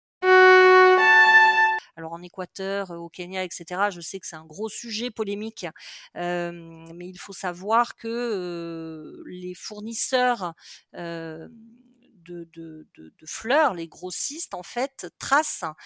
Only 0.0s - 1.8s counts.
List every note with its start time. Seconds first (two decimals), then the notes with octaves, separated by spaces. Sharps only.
0.24 F#4
1.00 A5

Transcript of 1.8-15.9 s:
alors en Équateur, euh, au Kenya, etc. Je sais que c'est un gros sujet polémique, euh, mais il faut savoir que les fournisseurs de, de, de, fleurs, les grossistes, en fait, tracent